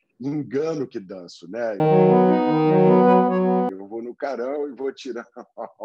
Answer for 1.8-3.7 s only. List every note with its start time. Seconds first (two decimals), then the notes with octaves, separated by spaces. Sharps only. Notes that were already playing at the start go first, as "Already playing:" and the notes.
Already playing: D#3
1.89 F#3
2.08 B3
2.28 D#4
2.47 D#3
2.66 F#3
2.86 B3
3.04 F#3 B4
3.24 F#3
3.30 C#5
3.44 B3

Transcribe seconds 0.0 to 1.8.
engano que danço, né?